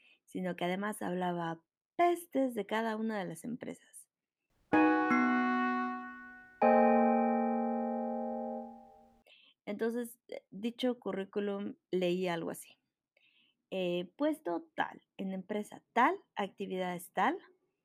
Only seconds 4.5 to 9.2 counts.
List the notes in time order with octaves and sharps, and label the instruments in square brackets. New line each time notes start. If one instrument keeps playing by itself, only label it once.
[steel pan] D#4 B4 G#5 [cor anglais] F#4
[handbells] B3 C7
A#3 A4 C5 D#5 G5 G#5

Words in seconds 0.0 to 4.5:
sino que además hablaba pestes de cada una de las empresas.